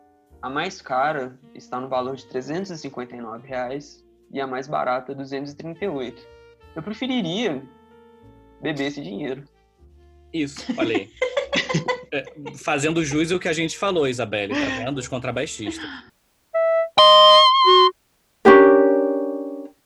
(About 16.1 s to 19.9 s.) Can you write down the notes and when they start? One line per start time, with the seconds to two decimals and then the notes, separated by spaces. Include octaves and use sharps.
16.55 E5
16.99 D#5 C6
17.67 F#4
18.45 C#4 D4 G4 A#4